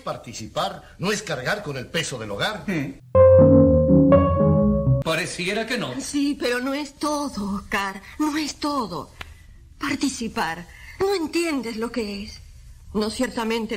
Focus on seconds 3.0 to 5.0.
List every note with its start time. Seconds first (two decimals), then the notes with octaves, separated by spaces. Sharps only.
3.15 F#2 C5
3.39 D#3 A#3 C#4
3.64 D#2
3.88 D#3 F#3 C#4
4.12 F2 C#5
4.37 D#3 G#3
4.62 C2
4.87 C3